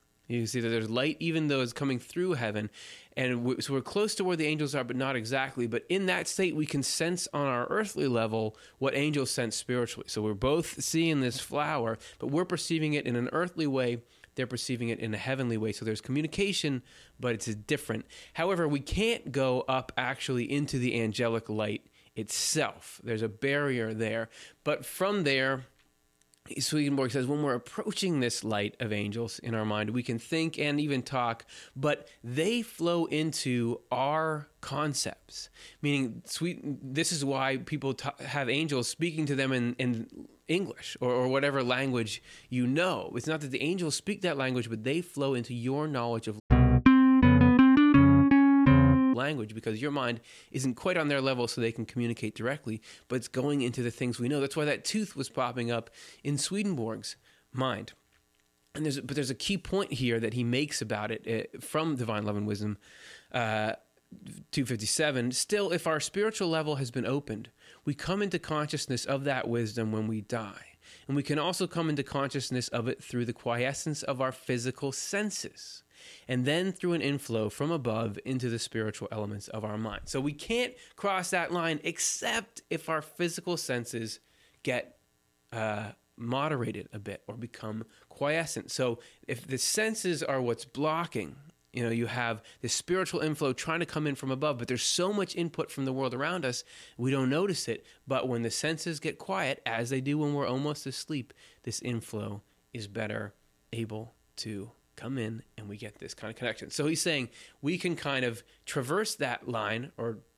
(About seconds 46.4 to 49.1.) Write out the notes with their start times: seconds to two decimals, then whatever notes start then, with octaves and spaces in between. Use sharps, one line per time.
46.51 C2 B2
46.86 C4
47.22 F2 C#3 B3
47.41 B3
47.59 C4
47.77 D4
47.94 F2 C#3 C#4
48.31 C#4
48.66 E2 C#3 C4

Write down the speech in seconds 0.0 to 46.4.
you can see that there's light, even though it's coming through heaven. And we, so we're close to where the angels are, but not exactly. But in that state, we can sense on our earthly level what angels sense spiritually. So we're both seeing this flower, but we're perceiving it in an earthly way. They're perceiving it in a heavenly way. So there's communication, but it's different. However, we can't go up actually into the angelic light itself. There's a barrier there. But from there, Swedenborg says when we're approaching this light of angels in our mind, we can think and even talk, but they flow into our concepts. Meaning, sweet. This is why people have angels speaking to them in, in English or, or whatever language you know. It's not that the angels speak that language, but they flow into your knowledge of